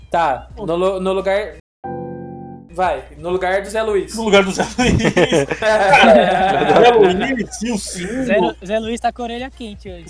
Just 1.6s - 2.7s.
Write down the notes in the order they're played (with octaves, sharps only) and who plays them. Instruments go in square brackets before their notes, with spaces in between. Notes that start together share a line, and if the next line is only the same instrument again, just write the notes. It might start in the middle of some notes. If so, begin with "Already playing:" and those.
[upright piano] F#1 F3 B4 G5